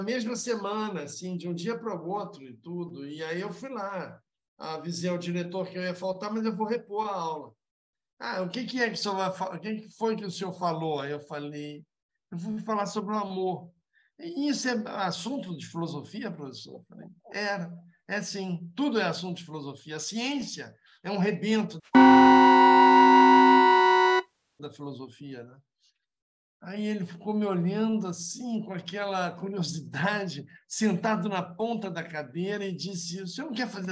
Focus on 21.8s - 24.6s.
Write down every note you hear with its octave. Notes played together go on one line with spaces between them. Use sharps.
C4 F#4 A#5 B5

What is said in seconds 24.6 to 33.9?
da filosofia. Né? Aí ele ficou me olhando assim, com aquela curiosidade, sentado na ponta da cadeira, e disse: O senhor não quer fazer